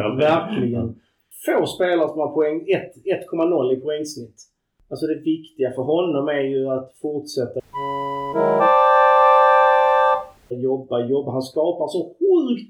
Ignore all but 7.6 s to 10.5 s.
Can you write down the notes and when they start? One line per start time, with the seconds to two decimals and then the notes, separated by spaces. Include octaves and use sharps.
7.74 C#3 B5
8.34 D#3 F#3 G#3 E4 A#4
8.60 C5 D5 G5 A5 D6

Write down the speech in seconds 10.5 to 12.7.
jobba, jobba. Han skapar så sjukt